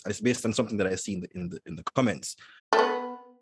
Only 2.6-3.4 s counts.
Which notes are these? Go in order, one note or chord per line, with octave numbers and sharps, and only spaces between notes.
A3
B3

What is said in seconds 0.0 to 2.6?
It's based on something that I see in the in the, in the comments.